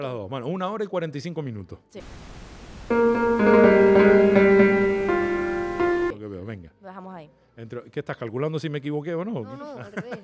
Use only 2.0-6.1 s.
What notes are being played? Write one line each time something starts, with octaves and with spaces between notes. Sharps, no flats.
A#3
A#3
G#3
A#3
G#3
G3
G3
G#3
G3
G3
F4
F4